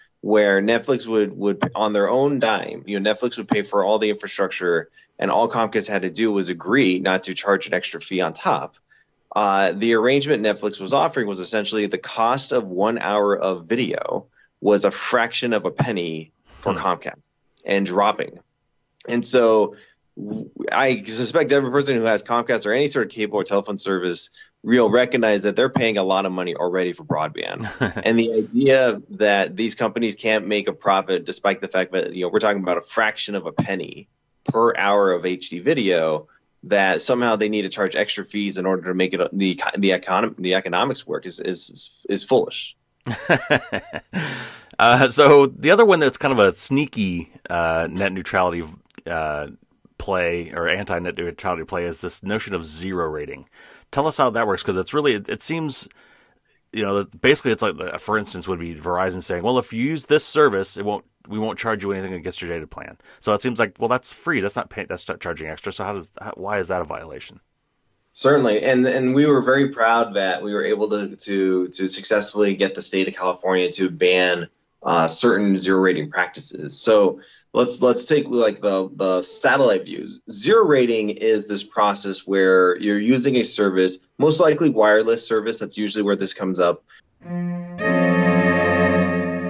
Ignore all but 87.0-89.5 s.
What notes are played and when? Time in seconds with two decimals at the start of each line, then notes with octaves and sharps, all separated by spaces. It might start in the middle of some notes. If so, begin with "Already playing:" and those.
87.23 F3
87.81 F#2 F3 C4 A4 C#5 D#5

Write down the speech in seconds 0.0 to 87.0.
where Netflix would would on their own dime, you know, Netflix would pay for all the infrastructure, and all Comcast had to do was agree not to charge an extra fee on top uh, the arrangement Netflix was offering was essentially the cost of one hour of video was a fraction of a penny for hmm. Comcast and dropping. And so I suspect every person who has Comcast or any sort of cable or telephone service real recognize that they're paying a lot of money already for broadband. and the idea that these companies can't make a profit despite the fact that you know we're talking about a fraction of a penny per hour of HD video that somehow they need to charge extra fees in order to make it the the economic the economics work is is is foolish. uh, so the other one that's kind of a sneaky uh, net neutrality uh, play or anti net neutrality play is this notion of zero rating. Tell us how that works because it's really it, it seems you know basically it's like for instance would be Verizon saying, well, if you use this service, it won't we won't charge you anything against your data plan. So it seems like, well, that's free. That's not pay, that's not charging extra. So how does how, why is that a violation? Certainly, and and we were very proud that we were able to to to successfully get the state of California to ban uh, certain zero rating practices. So let's let's take like the the satellite views. Zero rating is this process where you're using a service, most likely wireless service. That's usually where this comes up,